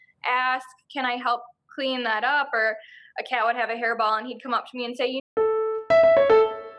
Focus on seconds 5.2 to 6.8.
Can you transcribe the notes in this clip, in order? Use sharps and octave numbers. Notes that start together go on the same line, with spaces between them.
A4
E5
E5
C#5
A4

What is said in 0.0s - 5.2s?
ask, "Can I help clean that up or a cat would have a hairball and he'd come up to me and say, you